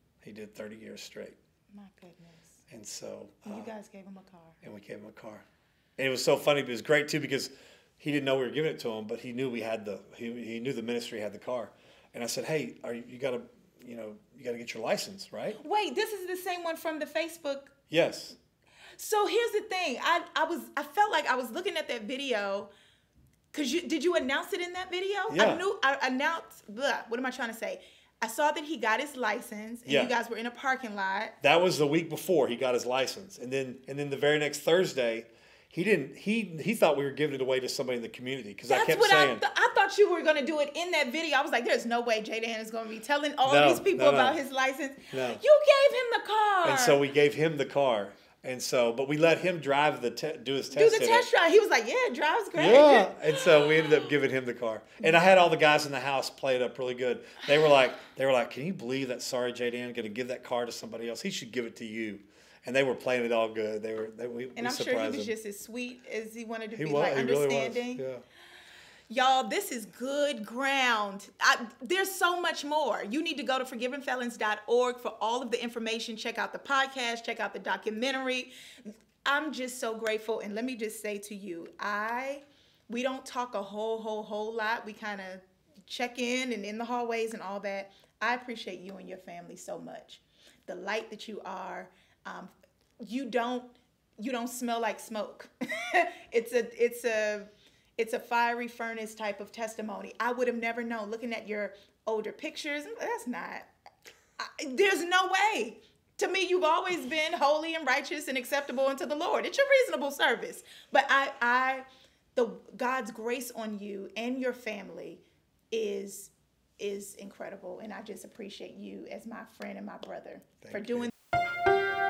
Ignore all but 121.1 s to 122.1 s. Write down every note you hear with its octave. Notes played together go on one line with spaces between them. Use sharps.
F5
G4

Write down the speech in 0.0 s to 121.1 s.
He did 30 years straight. My goodness. And so, And uh, you guys gave him a car. and we gave him a car. And it was so funny, but it was great too because he didn't know we were giving it to him, but he knew we had the he, he knew the ministry had the car. And I said, "Hey, are you, you got to, you know, you got to get your license, right?" Wait, this is the same one from the Facebook. Yes. So here's the thing. I I was I felt like I was looking at that video. Cause you did you announce it in that video? Yeah. I knew I announced. Blah, what am I trying to say? I saw that he got his license, and Yeah. you guys were in a parking lot. That was the week before he got his license, and then and then the very next Thursday, he didn't. He he thought we were giving it away to somebody in the community because I kept what saying. I th- I thought you were gonna do it in that video. I was like, "There's no way Jaden is gonna be telling all No, these people no, no. about his license." No. You gave him the car. and so we gave him the car, and so but we let him drive the te- do his test. do the test it. drive. He was like, "Yeah, it drives great." Yeah, and so we ended up giving him the car, and I had all the guys in the house play it up really good. They were like, they were like, "Can you believe that sorry J Dan going to give that car to somebody else? He should give it to you." And they were playing it all good. They were, they, we, And I'm sure he was them. just as sweet as he wanted to he be, was, like he really was. understanding. Yeah. Y'all, this is good ground. I, there's so much more. You need to go to forgivenfelons.org for all of the information. Check out the podcast, check out the documentary. I'm just so grateful. And let me just say to you, I we don't talk a whole, whole, whole lot. We kind of check in and in the hallways and all that. I appreciate you and your family so much. The light that you are. Um, you don't you don't smell like smoke. it's a it's a it's a fiery furnace type of testimony. I would have never known looking at your older pictures. That's not. I, there's no way. To me, you've always been holy and righteous and acceptable unto the Lord. It's your reasonable service. But I, I, the God's grace on you and your family is is incredible, and I just appreciate you as my friend and my brother for doing